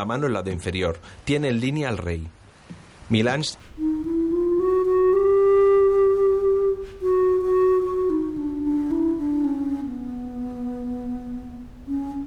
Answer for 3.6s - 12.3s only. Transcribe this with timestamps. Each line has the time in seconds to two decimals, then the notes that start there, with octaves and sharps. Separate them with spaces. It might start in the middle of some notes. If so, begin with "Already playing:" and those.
3.78 D#4
4.05 E4
4.32 F4
4.59 F#4
4.86 F#4
5.13 G4
7.02 F#4
7.42 F#4
7.83 F#4
8.10 D#4
8.37 D4
8.64 D4
8.91 E4
9.17 D4
9.44 C#4
9.85 B3
11.87 C#4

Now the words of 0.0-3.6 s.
mano el lado inferior, tiene en línea al rey. Milans,